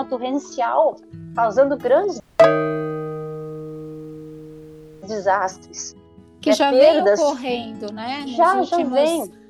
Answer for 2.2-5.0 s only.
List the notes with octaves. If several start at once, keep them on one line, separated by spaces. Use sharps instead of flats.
D#3 C#5 E5